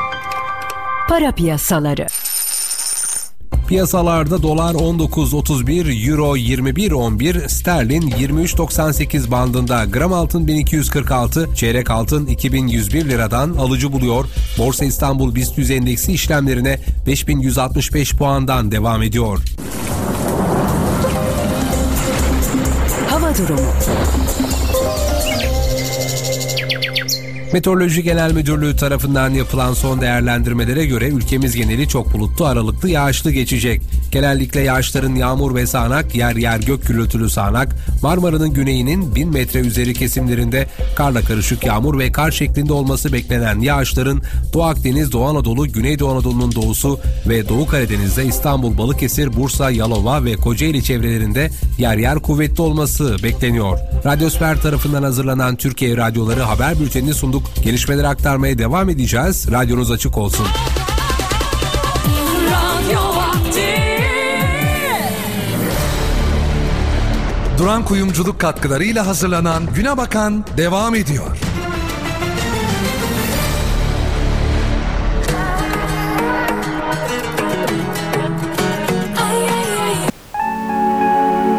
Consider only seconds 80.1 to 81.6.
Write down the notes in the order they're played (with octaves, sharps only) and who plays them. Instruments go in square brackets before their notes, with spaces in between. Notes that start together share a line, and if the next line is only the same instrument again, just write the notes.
[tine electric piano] G#5
[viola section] D3 F#3 A3 C#4 F#4 [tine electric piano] A5
[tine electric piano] G#5
G#5